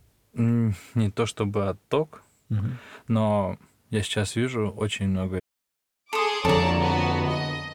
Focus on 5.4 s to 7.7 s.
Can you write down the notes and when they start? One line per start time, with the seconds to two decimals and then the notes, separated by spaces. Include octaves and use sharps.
6.13 G#4 A4 C6 D6 D#6
6.45 F2 D3 A4 C#5 D5 A5 A#5
6.80 B3 F#4
7.26 D#5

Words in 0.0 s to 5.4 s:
не то чтобы отток, угу. но я сейчас вижу очень много